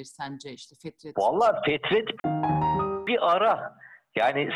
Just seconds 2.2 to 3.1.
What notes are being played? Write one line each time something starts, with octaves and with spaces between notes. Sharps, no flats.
D#3 F5
G#5
D#2
A#5
G3
D#6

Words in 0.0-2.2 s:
sence işte fetret? Valla fetret